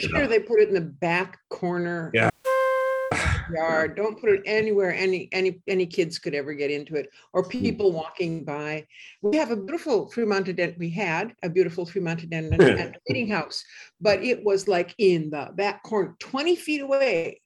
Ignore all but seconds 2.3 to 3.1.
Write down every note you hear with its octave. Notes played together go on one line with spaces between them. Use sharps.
C5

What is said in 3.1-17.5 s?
of the yard. Don't put it anywhere any any any kids could ever get into it or Hmm. people walking by. We have a beautiful Fremontodendron. We had a beautiful Fremontodendron at the meeting house, but it was like in the back corner, 20 feet away.